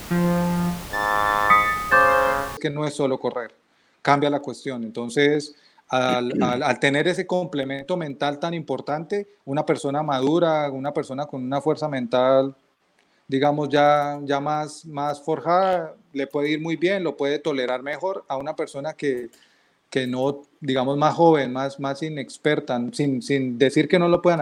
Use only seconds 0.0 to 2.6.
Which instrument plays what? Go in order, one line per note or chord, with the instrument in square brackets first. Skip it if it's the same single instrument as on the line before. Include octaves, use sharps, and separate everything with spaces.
[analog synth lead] F3
[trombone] G#2 [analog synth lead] A6
[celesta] D#6 B6 C#7
[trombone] C#3 [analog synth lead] C5 [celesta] D6 G6 A6